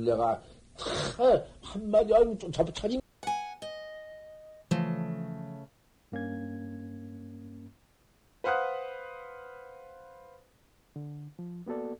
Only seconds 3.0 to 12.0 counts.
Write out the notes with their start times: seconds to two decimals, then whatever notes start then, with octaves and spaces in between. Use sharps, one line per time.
3.23 F#5 G#5
3.62 D#5
4.71 C#3 E3 F3 A3
6.12 G2 A#3 C#4 G#6
8.44 B4 C5 F5 F#5 D#6 F#6
10.96 D3
11.39 F3
11.66 A#3 B3 F#4 A4 D5